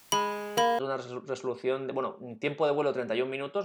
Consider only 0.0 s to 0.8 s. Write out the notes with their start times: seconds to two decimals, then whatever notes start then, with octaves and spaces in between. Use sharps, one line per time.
0.12 G#3 B5
0.57 A#3 B5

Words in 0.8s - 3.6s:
de una resolución, de, bueno, tiempo de vuelo 31 minutos,